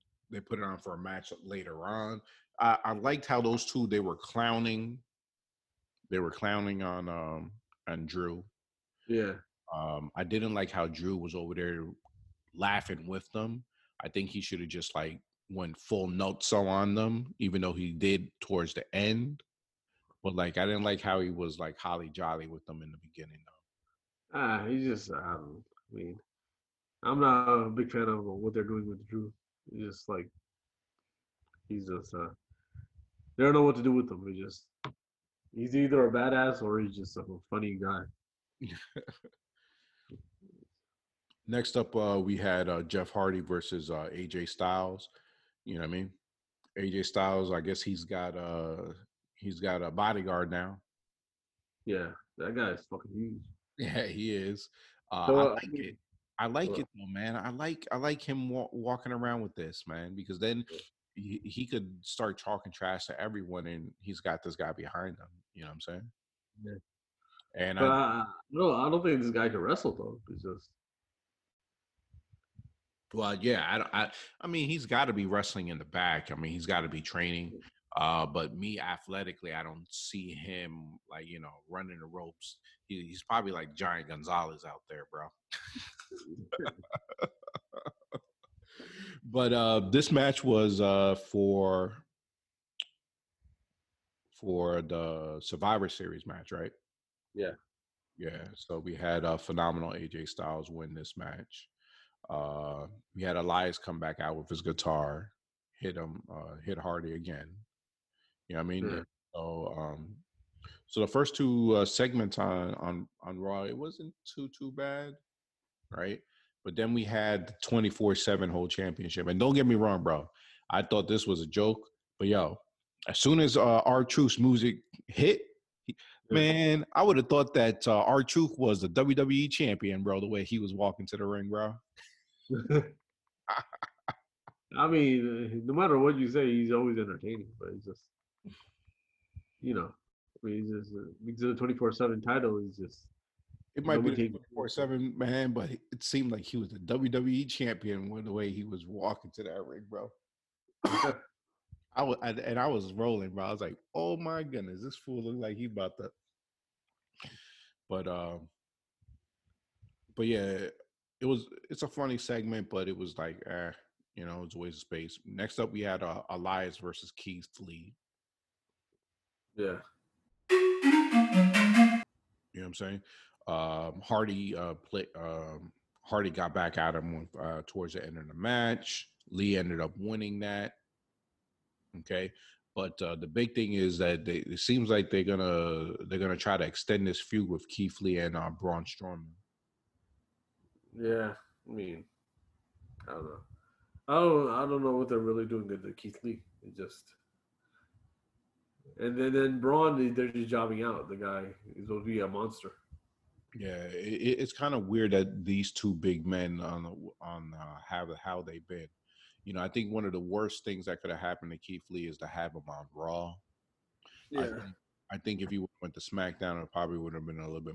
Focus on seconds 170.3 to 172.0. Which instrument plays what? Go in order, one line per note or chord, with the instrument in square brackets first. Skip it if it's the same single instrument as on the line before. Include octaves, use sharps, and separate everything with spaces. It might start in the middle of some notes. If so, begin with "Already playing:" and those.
[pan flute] F#4
C#4
D#4
A#3
F#3
G#3
A#3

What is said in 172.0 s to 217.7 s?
You know what I'm saying? Um, Hardy uh, play. Um, Hardy got back at him uh, towards the end of the match. Lee ended up winning that. Okay, but uh, the big thing is that they, it seems like they're gonna they're gonna try to extend this feud with Keith Lee and uh, Braun Strowman. Yeah, I mean, I don't know. I don't. I don't know what they're really doing to Keith Lee. It just, and then then Braun, they're just jobbing out. The guy going to be a monster. Yeah, it, it's kind of weird that these two big men on on uh, have how they've been. You know, I think one of the worst things that could have happened to Keith Lee is to have him on Raw. Yeah, I think, I think if he went to SmackDown, it probably would have been a little bit